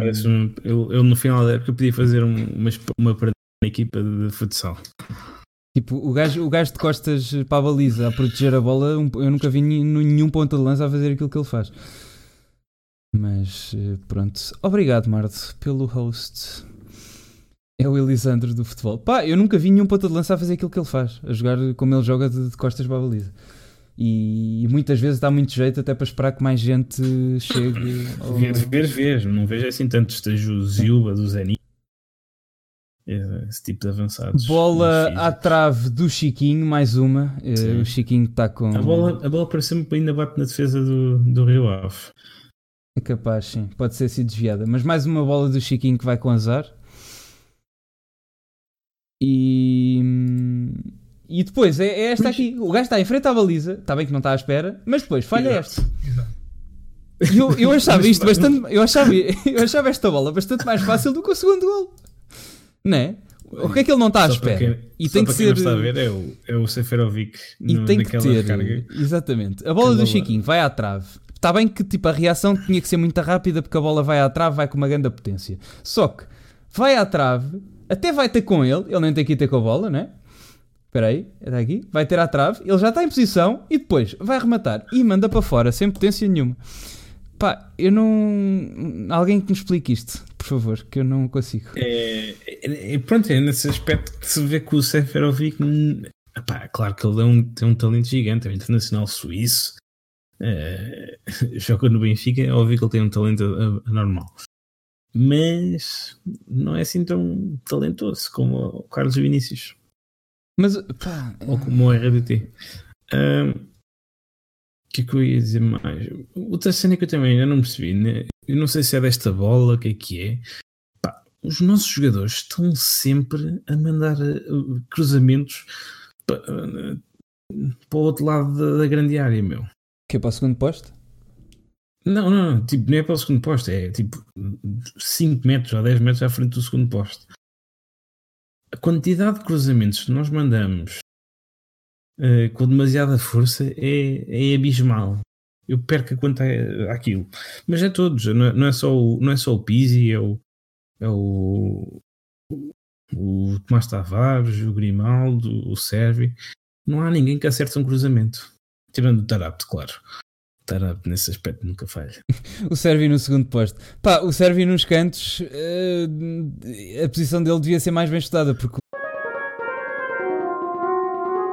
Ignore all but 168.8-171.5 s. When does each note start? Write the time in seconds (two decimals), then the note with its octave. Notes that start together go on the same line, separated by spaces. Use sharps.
168.93 C#5
169.04 D#5
169.14 C#5
169.25 A#4
169.35 C#5
169.59 A#4
169.68 C5
169.77 C#5
169.88 C#5
169.98 C5
170.10 A#4
170.20 F#4
170.30 D#4
170.40 F4
170.62 F4
170.74 F4
170.83 F#4
171.03 F4
171.14 F4
171.25 F#4
171.35 G#4